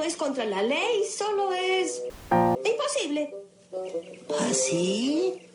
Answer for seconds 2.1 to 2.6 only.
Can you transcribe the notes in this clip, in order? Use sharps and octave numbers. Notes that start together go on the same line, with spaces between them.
A#2 F3 G5 A#5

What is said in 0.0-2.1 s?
es contra la ley, solo es